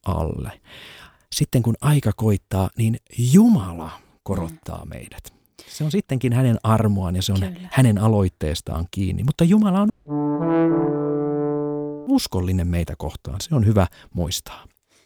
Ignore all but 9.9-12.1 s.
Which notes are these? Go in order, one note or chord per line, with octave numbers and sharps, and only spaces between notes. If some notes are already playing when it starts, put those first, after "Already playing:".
D3
E3
D3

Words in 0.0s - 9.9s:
alle. Sitten kun aika koittaa, niin Jumala korottaa mm. meidät. Se on sittenkin hänen armoaan ja se on Kyllä. hänen aloitteestaan kiinni. Mutta Jumala on